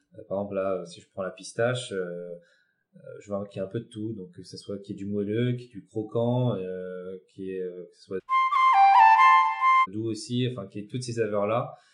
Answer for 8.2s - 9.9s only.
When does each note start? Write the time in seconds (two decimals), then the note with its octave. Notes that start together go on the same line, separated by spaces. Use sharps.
8.29 C6
8.51 D6
8.55 C6
8.73 G5
8.94 B5
8.99 A5
9.17 C6
9.60 C6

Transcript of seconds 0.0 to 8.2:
par exemple là, si je prends la pistache, je veux qu'il y ait un peu de tout, donc que ce soit qu'il y ait du moelleux, qu'il y ait du croquant, euh, qu'il y ait, que ce soit